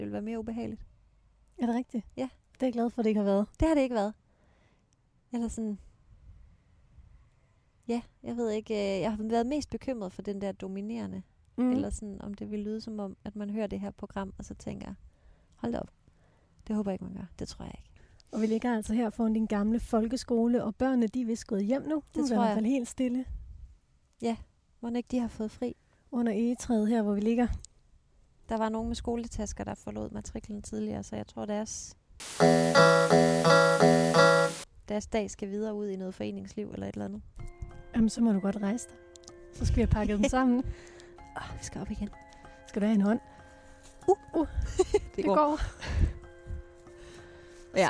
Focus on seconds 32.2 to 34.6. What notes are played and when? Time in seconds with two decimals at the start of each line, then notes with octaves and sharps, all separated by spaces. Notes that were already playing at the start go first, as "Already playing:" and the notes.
32.40 E2
32.75 E3 C#4
33.11 E2
33.45 E3
33.50 C#4
33.80 E2
34.14 E3 C#4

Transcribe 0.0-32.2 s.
det ville være mere ubehageligt. Er det rigtigt? Ja. Det er jeg glad for, at det ikke har været. Det har det ikke været. Eller sådan... Ja, jeg ved ikke. øh, Jeg har været mest bekymret for den der dominerende. Mm. Eller sådan, om det vil lyde som om, at man hører det her program, og så tænker, hold da op. Det håber jeg ikke, man gør. Det tror jeg ikke. Og vi ligger altså her foran din gamle folkeskole, og børnene de er vist gået hjem nu. Det Nu tror i hvert jeg. fald helt stille Må ikke de har fået fri? Under egetræet her, hvor vi ligger. Der var nogen med skoletasker, der forlod matriklen tidligere, så jeg tror, deres,